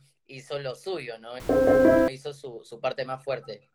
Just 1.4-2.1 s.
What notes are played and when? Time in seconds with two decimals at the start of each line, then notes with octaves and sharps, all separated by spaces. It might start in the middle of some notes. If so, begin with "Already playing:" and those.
1.49 C4
1.67 C4
1.85 E4